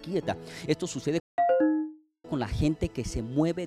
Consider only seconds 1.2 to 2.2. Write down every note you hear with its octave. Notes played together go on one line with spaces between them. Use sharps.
F5
C5
D#4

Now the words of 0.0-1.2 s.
quieta, esto sucede